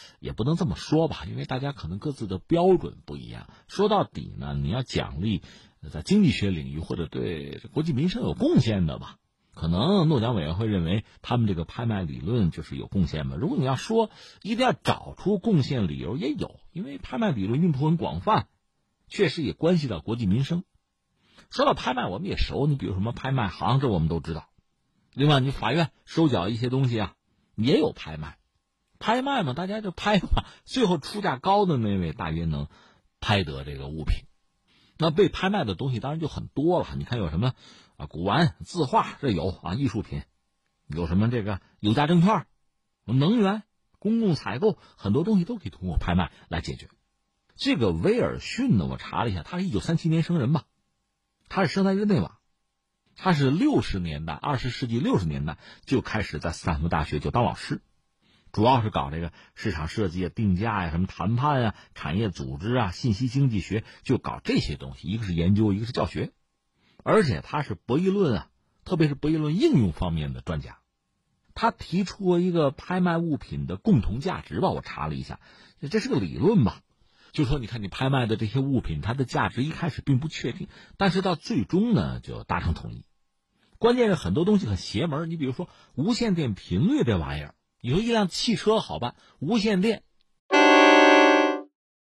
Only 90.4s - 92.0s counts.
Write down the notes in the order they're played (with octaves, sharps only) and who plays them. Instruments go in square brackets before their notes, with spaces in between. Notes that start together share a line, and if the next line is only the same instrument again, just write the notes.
[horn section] D4 D#4 F#4 G4 C5 C#5